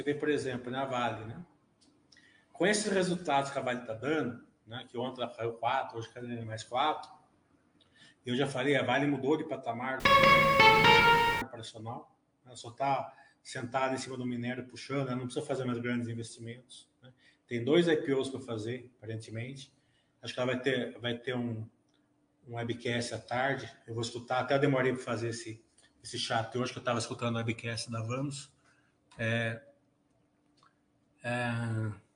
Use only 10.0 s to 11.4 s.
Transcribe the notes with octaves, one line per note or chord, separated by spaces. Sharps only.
C#5
C#5
A4
A#4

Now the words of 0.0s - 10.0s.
vê, por exemplo, na Vale, né? Com esses resultados que a Vale está dando, né? que ontem ela caiu 4, hoje caiu mais 4, eu já falei, a Vale mudou de patamar